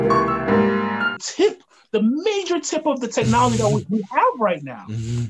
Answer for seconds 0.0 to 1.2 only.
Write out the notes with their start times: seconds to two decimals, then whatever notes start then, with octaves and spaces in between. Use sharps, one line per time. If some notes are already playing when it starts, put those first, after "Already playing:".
Already playing: C#2 C3 E3 A#3
0.10 C#6
0.28 E6
0.46 G#2 G3 A#3
1.00 F6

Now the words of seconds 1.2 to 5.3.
tip, the major tip of the technology that we, we have right now.